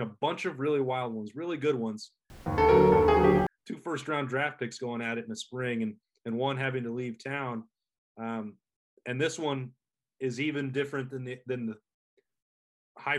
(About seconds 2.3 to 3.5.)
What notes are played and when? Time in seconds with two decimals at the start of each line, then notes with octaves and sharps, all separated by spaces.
2.46 D#2
2.58 A4
2.68 D3 F#3 A#4
2.92 D#2 A4
3.08 G#4
3.16 D3 F#3
3.24 G4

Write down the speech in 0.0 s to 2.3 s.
a bunch of really wild ones, really good ones.